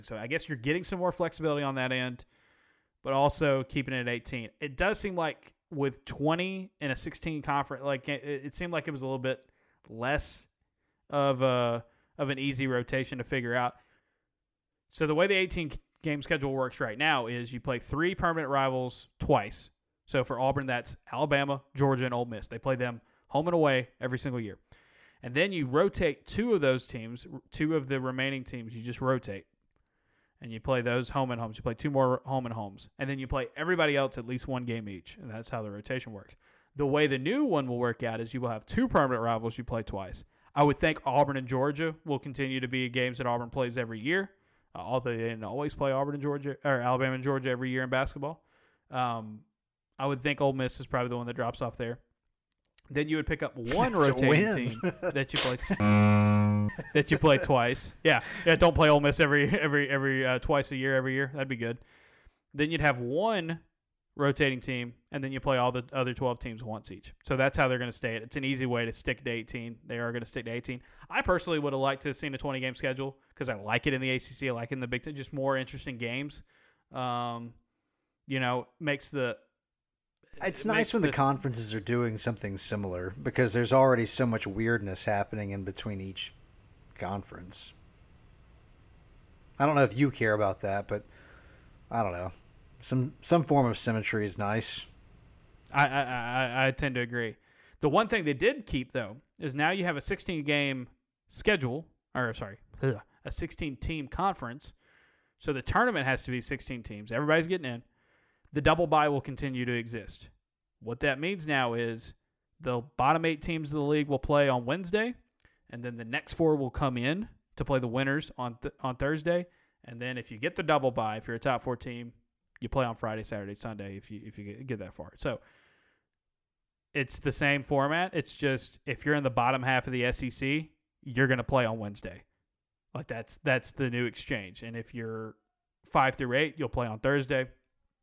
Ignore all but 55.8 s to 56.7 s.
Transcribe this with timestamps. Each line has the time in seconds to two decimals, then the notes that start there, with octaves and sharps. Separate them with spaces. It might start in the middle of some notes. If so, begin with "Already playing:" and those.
Already playing: G#2